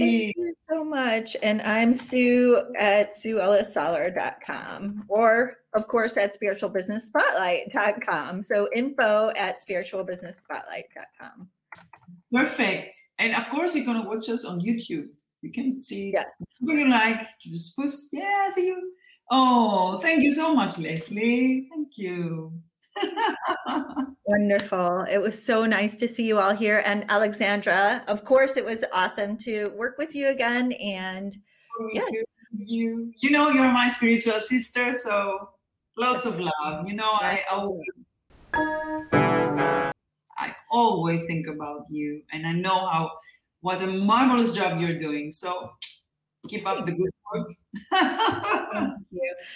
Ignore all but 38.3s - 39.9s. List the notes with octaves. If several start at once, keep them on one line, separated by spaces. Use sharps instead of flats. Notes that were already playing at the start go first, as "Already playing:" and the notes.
D#4 A#5 G#6
B2 D3 E3 G3
C#3 E3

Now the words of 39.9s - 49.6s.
I always think about you and I know how, what a marvelous job you're doing. So keep up the good. Thank you.